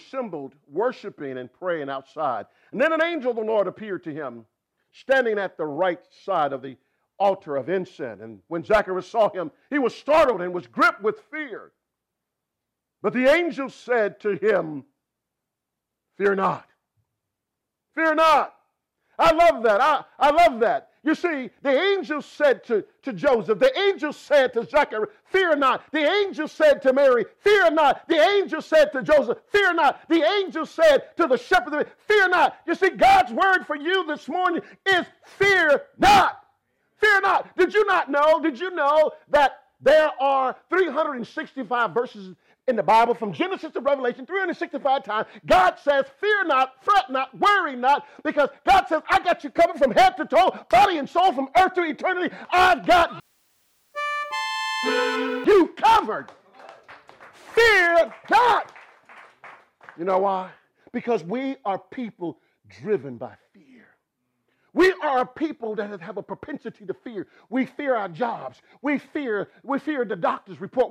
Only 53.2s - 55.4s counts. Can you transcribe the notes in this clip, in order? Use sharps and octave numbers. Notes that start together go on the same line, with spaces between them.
D5
A5 C6
C4 A4 B4